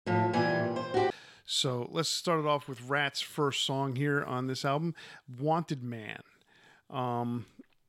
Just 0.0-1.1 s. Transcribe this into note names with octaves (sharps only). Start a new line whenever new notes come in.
A2 F3
A#2 E3 G3 G#5
C5
F#4 G4